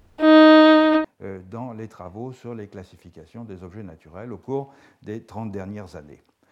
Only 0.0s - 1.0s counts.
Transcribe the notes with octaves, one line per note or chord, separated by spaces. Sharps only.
D#4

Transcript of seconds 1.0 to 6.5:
euh, dans les travaux sur les classifications des objets naturels au cours des 30 dernières années.